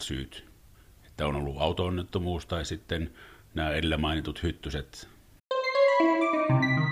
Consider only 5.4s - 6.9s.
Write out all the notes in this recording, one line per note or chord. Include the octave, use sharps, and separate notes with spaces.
C5
C7
C#5
B5
E4
D6
D#4
C3
B6
D#3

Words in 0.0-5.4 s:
syyt. Että on ollut auto-onnettomuus tai sitten nämä edellä mainitut hyttyset.